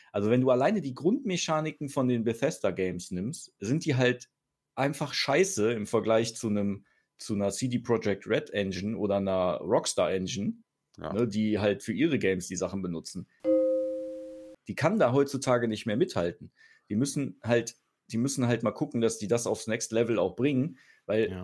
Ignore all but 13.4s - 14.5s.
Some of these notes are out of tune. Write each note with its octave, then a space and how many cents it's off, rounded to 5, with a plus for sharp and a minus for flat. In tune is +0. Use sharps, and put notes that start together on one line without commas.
D#4 +30 C5 +0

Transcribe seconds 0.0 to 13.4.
Also wenn du alleine die Grundmechaniken von den Bethesda Games nimmst, sind die halt einfach scheiße im Vergleich zu einem zu einer CD Projekt Red Engine oder einer Rockstar Engine, Ja. ne, die halt für ihre Games die Sachen benutzen.